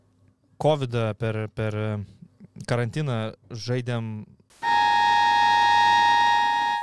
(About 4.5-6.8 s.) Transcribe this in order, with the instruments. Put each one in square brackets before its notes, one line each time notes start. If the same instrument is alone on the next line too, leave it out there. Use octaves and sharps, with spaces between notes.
[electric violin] G#5 A#5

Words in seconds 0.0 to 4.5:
COVID, per, per karantiną žaidėm